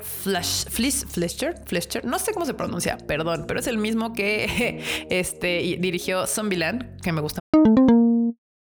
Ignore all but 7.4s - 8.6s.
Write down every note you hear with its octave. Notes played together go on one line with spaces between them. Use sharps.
D#4
A3
C4
A#3